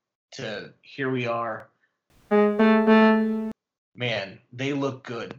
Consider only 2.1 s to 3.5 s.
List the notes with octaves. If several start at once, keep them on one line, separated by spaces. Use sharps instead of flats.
G#3
A3
A3